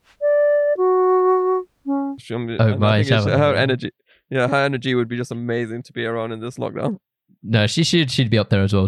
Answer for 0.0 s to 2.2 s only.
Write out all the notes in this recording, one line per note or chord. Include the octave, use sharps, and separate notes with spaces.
D5
F#4
C#4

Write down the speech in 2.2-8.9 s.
She, um, Oh, and I Maya Jama, her yeah. energy, yeah, her energy would be just amazing to be around in this lockdown. no, she should, she'd be up there as well.